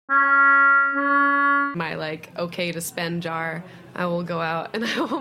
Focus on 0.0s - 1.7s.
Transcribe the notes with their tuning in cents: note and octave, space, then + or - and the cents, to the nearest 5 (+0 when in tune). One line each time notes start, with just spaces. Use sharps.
C#4 +0
C#4 +30